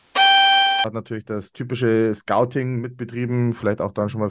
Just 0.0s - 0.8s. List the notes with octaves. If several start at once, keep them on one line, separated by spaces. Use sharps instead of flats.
G5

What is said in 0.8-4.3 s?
hat natürlich das typische Scouting mitbetrieben, vielleicht auch dann schon mal